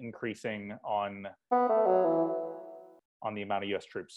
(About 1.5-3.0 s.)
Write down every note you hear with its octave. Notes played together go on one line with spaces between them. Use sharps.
B3
A3
F#3
E3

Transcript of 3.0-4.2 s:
on the amount of US troops.